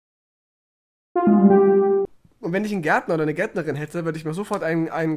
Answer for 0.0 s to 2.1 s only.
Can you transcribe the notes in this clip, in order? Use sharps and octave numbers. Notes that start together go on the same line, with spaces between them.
F4
G#3
G3
G4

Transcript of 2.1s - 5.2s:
Und wenn ich einen Gärtner oder eine Gärtnerin hätte, würde ich mir sofort einen, einen